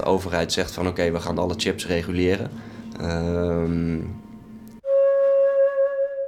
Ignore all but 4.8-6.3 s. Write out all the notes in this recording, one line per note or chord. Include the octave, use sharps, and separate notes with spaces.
C#5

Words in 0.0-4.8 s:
overheid zegt van oké, we gaan alle chips reguleren. Ehm